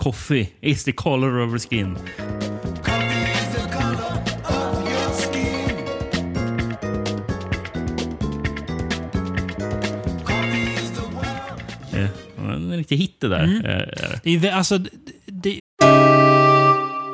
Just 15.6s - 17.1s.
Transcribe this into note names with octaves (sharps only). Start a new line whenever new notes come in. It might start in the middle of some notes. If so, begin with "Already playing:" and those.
C#3 D#4 G4 E5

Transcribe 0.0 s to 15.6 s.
Coffee is the color of her skin. Riktig hit det där. Mm. Eh, Det är, alltså, det-